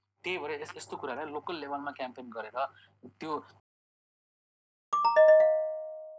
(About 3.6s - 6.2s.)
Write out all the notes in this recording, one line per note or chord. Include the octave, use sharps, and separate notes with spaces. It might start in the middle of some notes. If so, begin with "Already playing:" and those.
D6
A#5
D#5
D#5
F5